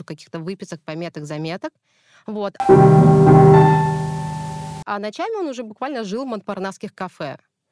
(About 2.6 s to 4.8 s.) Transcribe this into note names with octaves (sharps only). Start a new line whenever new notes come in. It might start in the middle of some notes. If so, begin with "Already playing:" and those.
Already playing: G5
C3 D#3 G3
E2
C3 D#3 G3
A5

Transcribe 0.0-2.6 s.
каких-то выписок, пометок, заметок. Вот.